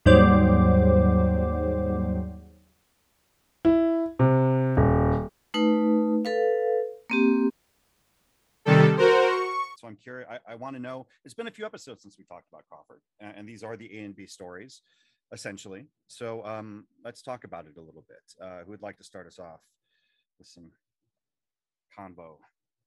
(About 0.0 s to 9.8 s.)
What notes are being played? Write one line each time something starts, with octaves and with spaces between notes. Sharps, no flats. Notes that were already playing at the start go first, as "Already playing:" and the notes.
D#2 G#2 F#3 G3 C5 D6
E4
C3
D#1
A3 D#4 B4
A4 B4 F5
A#3 C4 G4
C3 D#3 G3 A4
F#4 A#4 C5
C#6